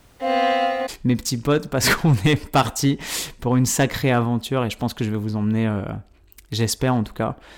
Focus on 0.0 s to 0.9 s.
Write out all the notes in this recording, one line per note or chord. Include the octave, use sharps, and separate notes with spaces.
B3 C4 F5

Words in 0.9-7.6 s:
mes petits potes, parce qu'on est parti pour une sacrée aventure et je pense que je vais vous emmener, euh, j'espère en tout cas,